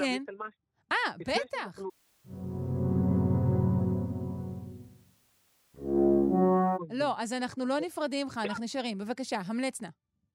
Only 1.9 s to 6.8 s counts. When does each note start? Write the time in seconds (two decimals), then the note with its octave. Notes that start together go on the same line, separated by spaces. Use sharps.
2.28 F#1 C2 A2 C3 F#3 B3
5.77 C#2
6.29 F#3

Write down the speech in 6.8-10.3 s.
לא, אז אנחנו לא נפרדים ממך, אנחנו נשארים. בבקשה, המלץ נא.